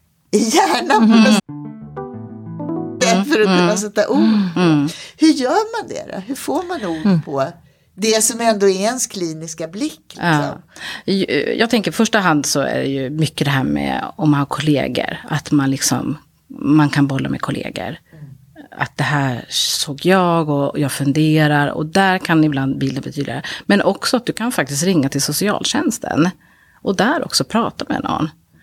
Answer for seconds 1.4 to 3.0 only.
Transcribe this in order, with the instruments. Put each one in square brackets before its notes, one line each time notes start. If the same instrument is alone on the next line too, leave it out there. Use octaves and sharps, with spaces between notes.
[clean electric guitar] D3
A3
D2
[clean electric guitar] B3 [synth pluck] G4 B4
[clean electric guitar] A2
A2
E3
[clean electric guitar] B3 [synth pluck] D4
[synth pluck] E4
[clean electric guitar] A2 [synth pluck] F#4